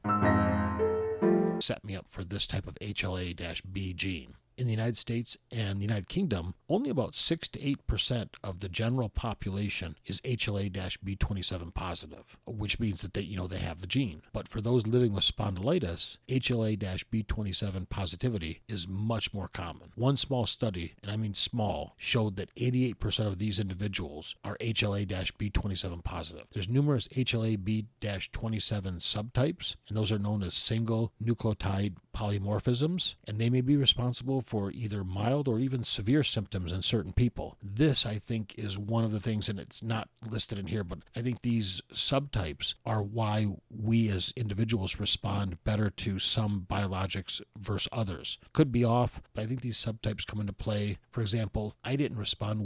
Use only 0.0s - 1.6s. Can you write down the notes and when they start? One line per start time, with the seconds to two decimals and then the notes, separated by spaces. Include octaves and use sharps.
0.04 G#2 E6
0.22 F2 G#2 D#5 A#6
0.79 A4
1.22 F3 G3 A3 F4